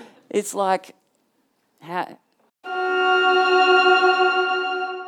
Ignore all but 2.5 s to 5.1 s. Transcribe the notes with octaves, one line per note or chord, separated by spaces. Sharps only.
F#4 F6